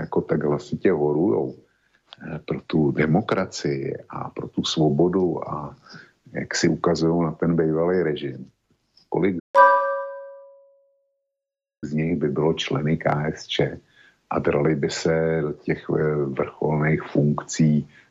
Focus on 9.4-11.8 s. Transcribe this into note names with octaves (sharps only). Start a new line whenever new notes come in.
C#5 B5 D6 G6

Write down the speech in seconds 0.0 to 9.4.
jako tak hlasitě horujou eh, pro tu demokracii a pro tu svobodu a jak si ukazují na ten bývalý režim, kolik